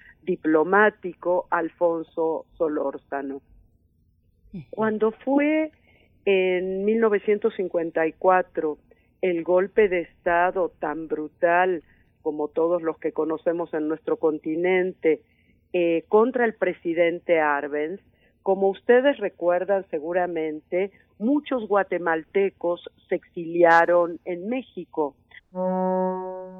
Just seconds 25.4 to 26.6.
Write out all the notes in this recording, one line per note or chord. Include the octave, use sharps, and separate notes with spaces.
F#3